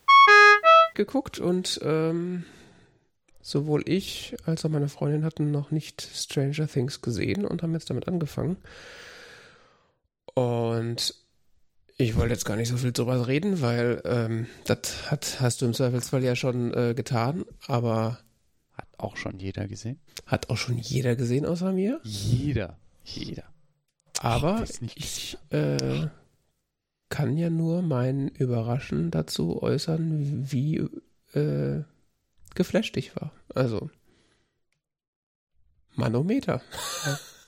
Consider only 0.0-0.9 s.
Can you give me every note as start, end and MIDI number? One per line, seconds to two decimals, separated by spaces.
0.08 0.24 85
0.27 0.52 68
0.65 0.82 76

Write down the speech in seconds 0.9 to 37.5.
geguckt und ähm, sowohl ich als auch meine Freundin hatten noch nicht Stranger Things gesehen und haben jetzt damit angefangen. Und ich wollte jetzt gar nicht so viel drüber reden, weil ähm, das hat, hast du im Zweifelsfall ja schon äh, getan, aber auch schon jeder gesehen? Hat auch schon jeder gesehen außer mir? Jeder. Jeder. Aber ich, ich äh, kann ja nur mein Überraschen dazu äußern, wie äh, geflasht ich war. Also Manometer.